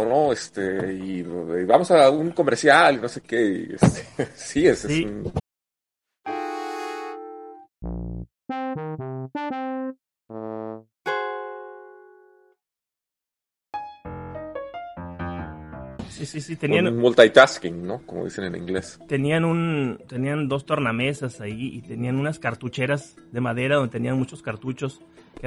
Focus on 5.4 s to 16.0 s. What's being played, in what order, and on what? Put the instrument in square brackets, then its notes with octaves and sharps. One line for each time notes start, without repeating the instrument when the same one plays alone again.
[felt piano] D#4 F4 [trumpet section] F#4 G#4 [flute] A4 [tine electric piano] G5
[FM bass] A#1
C4
D#3
C3
D4
C4
[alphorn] A2
[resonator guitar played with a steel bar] F#4 G#4 C5
[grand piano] G#5
F1
D#4
C#5
F5
F2
F2
D#2
C2